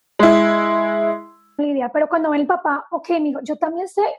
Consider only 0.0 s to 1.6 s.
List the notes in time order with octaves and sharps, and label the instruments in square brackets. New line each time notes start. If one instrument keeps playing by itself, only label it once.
[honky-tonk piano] G#3 E4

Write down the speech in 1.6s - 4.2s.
lidiar. Pero cuando ven el papá, ok, amigo, yo también sé,